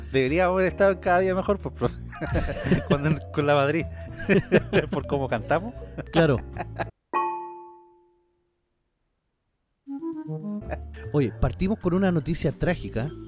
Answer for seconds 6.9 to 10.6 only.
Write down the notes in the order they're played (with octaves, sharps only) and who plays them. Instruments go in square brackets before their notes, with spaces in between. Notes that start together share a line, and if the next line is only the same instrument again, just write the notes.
[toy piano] F4 A5 C#6
[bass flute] C#4
E4
D#4
D#3
G#3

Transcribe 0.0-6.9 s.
Deberíamos haber estado cada día mejor, pues, profe. con, con la Madrid. Por cómo cantamos. Claro.